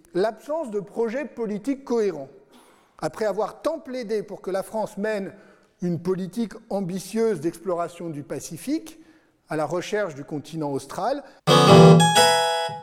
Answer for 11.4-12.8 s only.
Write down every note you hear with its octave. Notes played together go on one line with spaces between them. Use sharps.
D3 F3 B3 C#4
G2 A#2 D3 E3 G3
G#5
B4 E5 F#5 G#5 A#5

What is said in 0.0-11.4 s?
l'absence de projets politiques cohérents. Après avoir tant plaidé pour que la France mène une politique ambitieuse d'exploration du Pacifique, à la recherche du continent austral,